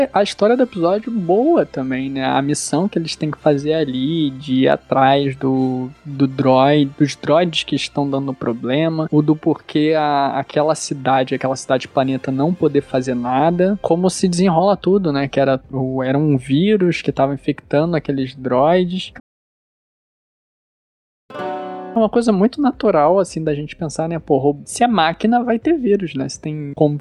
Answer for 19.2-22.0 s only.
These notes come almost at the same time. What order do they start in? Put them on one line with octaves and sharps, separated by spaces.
C4 D4 F#3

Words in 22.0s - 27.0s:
é uma coisa muito natural assim, da gente pensar, né, pô, se é máquina, vai ter vírus, né? Se tem como